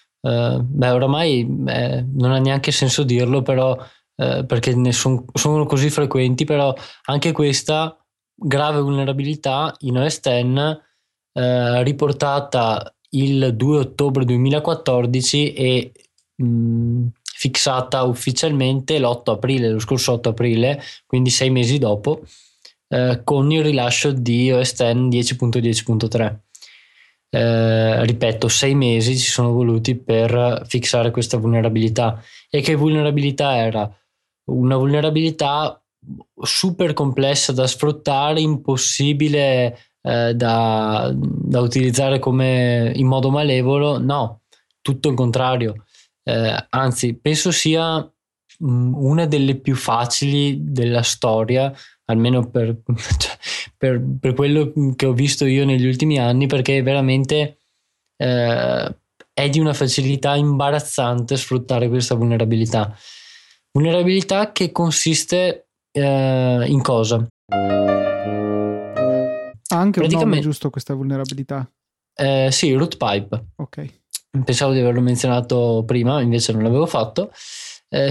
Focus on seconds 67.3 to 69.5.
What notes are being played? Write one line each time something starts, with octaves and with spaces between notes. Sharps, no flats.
G2 F5
D#5
D5
D5
G#2
C3 D#5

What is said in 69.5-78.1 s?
Ha anche un nome giusto questa vulnerabilità. Eh, sì, Root Pipe. Ok. Pensavo di averlo menzionato prima, invece non l'avevo fatto. Eh,